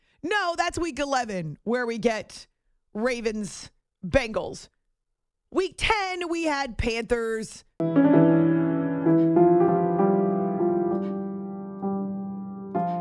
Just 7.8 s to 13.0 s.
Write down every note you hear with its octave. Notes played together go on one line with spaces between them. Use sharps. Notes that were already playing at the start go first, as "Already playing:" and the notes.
Already playing: E3 E4
C#4
D4
E3 E4
E3 E4
F3 F4
G4
F3 F4
G3 G4
F3 F4
G3 G4
G3 G4
F3 F4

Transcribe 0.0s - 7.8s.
No, that's week 11 where we get Ravens, Bengals. Week 10, we had Panthers,